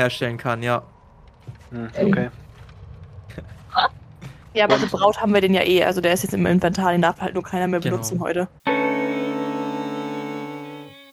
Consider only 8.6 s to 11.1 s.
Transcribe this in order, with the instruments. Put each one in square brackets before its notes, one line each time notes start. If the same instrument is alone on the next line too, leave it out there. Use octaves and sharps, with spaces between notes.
[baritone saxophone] D3 [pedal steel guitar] A3 D#4 A4 [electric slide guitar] C#4 [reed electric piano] B4 A5